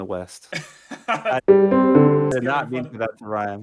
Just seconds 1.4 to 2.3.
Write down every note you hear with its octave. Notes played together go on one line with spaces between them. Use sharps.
G3
C4
D3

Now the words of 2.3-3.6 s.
did not mean for that to rhyme.